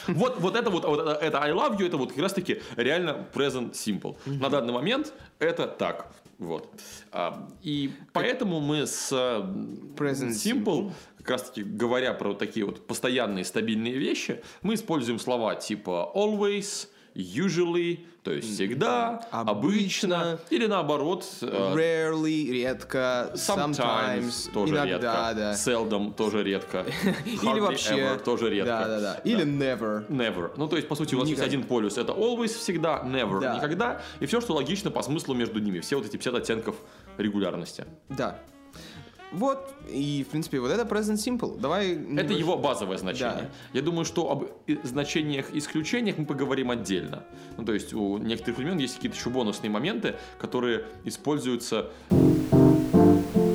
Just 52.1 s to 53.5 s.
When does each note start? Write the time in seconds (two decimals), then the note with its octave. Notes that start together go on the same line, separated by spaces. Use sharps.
52.11 F2 C3 D#3
52.52 F2 C3 D#3
52.93 G2 F3 A3
53.34 F3 A3